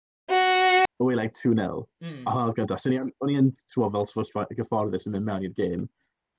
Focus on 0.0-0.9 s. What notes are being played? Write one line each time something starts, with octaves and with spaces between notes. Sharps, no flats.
F#4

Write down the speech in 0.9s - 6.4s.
away like 2-0, mm. a hwnna oedd gyda. So, o'n i yn, fel sefyllfa gyfforddus yn mynd mewn i'r game.